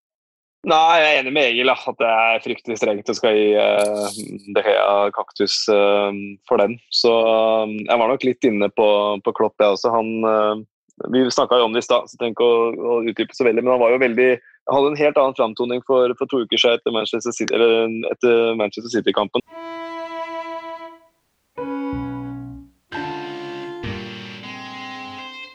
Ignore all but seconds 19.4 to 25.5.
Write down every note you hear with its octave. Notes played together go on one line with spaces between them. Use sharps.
E4
C#4 B4
B1
C#2 D3 F4 A5 G6
G2 A#2 F#3 G3
G#3 C4
C5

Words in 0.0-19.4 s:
Nei, jeg er enig med Egil. At det er fryktelig strengt å skal gi uh, De Hea kaktus uh, for den. Så uh, jeg var nok litt inne på, på Klopp, jeg også. Han, uh, vi snakka jo om det i stad, så jeg trenger ikke å, å, utdype så veldig. Men han var jo veldig hadde en helt annen framtoning for, for to uker siden etter Manchester City-kampen.